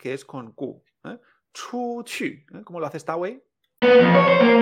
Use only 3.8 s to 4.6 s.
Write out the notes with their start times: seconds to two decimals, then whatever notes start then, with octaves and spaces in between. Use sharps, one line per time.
3.83 B3
4.00 F2
4.15 C#5
4.28 C5
4.40 A#3